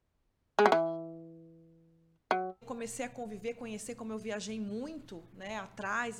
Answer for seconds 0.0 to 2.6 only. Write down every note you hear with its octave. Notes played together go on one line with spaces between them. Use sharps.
G#3
F#3
E3
F#3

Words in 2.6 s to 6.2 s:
comecei a conviver, conhecer, como eu viajei muito, né, atrás